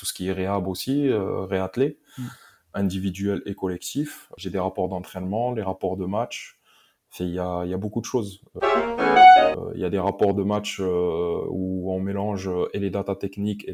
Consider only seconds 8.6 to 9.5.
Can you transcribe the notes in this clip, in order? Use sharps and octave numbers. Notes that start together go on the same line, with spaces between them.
F4 G4 G#4 C#5 E5
A#3
E3 A3 B3 C#4 G#4 B4
F#5
D#2 C#4 F4 D#5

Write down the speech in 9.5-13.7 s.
Il y a des rapports de match où on mélange et les datas techniques et